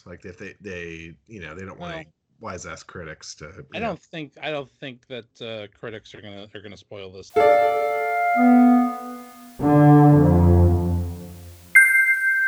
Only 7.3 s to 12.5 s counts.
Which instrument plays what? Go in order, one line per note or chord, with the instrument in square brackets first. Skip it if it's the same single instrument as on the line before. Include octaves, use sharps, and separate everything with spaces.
[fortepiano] A4 D5 [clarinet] F5
[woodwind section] B3
[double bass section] D3
F2
[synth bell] G6 C7